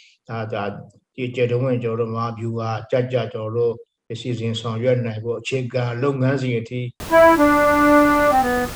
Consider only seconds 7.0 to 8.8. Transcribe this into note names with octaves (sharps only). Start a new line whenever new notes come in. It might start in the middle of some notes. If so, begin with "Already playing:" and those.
E4
D4
C4
B3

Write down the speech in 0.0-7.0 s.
ဒါဒါ ဒီကျေတုံးဝင်ကျွန်တော်တို့မှာ view ဟာကြကြကျွန်တော်တို့ အစီအစဉ်ဆောင်ရွက်နိုင်ဖို့အခြေခံလုပ်ငန်းစဉ်အထိ